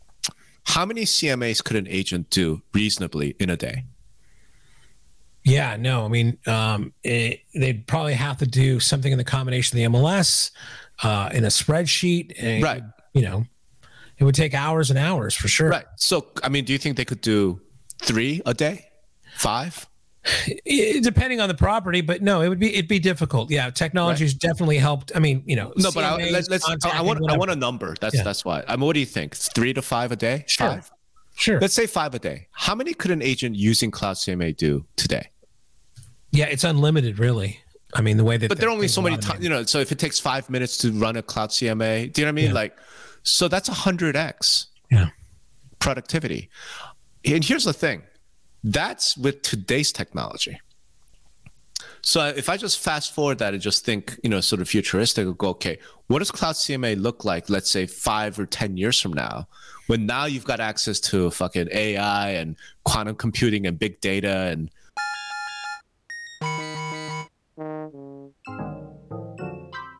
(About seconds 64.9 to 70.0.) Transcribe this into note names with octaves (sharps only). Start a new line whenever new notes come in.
G#5 F6 A6
A#6
D#3 B5 C#7
D#3
C#3
G#2 C4 F6 E7
B1 D3 D#3 F#3 G#3
A2 D#3 F3
F2 D3 F3 F#3 F#4 E7
B5 C6 D6 E6 G6 B6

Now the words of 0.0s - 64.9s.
how many CMAs could an agent do reasonably in a day? Yeah, no, I mean, um, it, they'd probably have to do something in the combination of the MLS, uh, in a spreadsheet, and, Right. You know, it would take hours and hours for sure. Right. So, I mean, do you think they could do three a day? Five? I- depending on the property, but no, it would be it'd be difficult. Yeah, technology's definitely helped. I mean, you know, No, but I, CMAs, let, let's. I, want. I want a number. That's Yeah. that's why. I mean, what do you think? Three to five a day? Sure. Five? sure. Let's say five a day. How many could an agent using Cloud CMA do today? yeah, it's unlimited, really. I mean, the way that But there are only so many times, you know. So if it takes five minutes to run a Cloud CMA, do you know what I mean? Yeah. Like, so that's a hundred x Yeah. productivity. And here's the thing, that's with today's technology. So if I just fast forward that and just think, you know, sort of futuristic, go, okay, what does Cloud CMA look like? Let's say five or ten years from now, when now you've got access to fucking AI and quantum computing and big data and